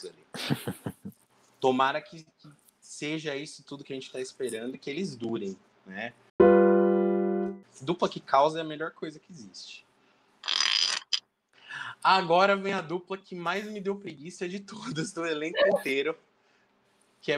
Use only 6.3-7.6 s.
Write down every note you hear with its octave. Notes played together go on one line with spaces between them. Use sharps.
G3 F4 B4